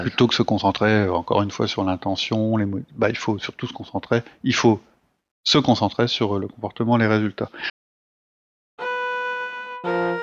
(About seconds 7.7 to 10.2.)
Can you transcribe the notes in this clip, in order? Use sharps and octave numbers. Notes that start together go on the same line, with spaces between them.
B4
F3 A#4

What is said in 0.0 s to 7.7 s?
plutôt que se concentrer euh, encore une fois sur l'intention, les bah, il faut surtout se concentrer, il faut se concentrer sur euh, le comportement, les résultats.